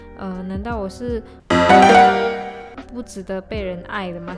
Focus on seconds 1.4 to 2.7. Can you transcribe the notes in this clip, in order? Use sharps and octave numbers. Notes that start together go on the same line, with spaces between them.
F2
G3 F#5
G5
A#3
F#5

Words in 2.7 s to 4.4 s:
不值得被人爱的吗？